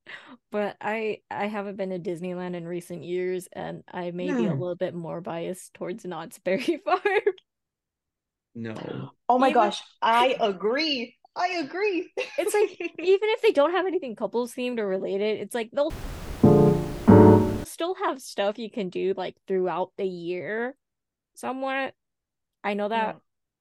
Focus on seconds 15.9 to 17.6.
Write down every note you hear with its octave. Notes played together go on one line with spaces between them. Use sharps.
D3 F3 G#3
G#2 F#3 A3 D4